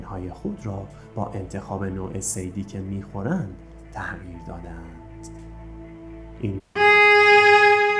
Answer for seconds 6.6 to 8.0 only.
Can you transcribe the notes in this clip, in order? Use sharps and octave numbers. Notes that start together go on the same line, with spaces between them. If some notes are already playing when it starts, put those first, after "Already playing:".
G#4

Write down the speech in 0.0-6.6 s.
های خود را با انتخاب نوع سیدی که می‌خورند تغییر دادند. این